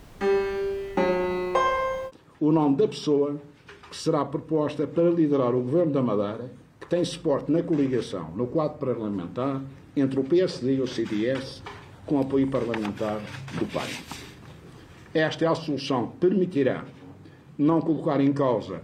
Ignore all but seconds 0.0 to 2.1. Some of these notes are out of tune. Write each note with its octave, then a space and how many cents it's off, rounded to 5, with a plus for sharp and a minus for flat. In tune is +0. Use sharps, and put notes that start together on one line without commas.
G3 +5
F#3 -40
C5 +5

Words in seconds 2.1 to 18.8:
o nome da pessoa que será proposta para liderar o Governo da Madeira, que tem suporte na coligação, no quadro parlamentar, entre o PSD e o CDS, com apoio parlamentar do PAN. Esta é a solução que permitirá não colocar em causa